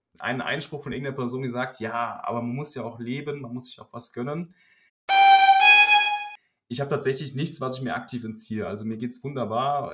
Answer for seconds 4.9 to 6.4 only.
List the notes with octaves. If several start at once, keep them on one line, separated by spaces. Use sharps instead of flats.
G5
G#5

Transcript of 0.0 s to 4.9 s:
einen Einspruch von irgendeiner Person, die sagt, ja, aber man muss ja auch leben, man muss sich auch was gönnen